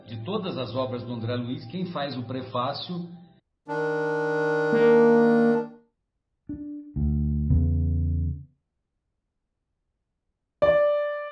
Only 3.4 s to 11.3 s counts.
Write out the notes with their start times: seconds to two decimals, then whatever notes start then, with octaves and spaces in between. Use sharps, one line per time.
3.68 D#3 D4
4.73 A#3
6.49 D4
6.96 D2
7.50 E2 C#3 B3
10.62 D5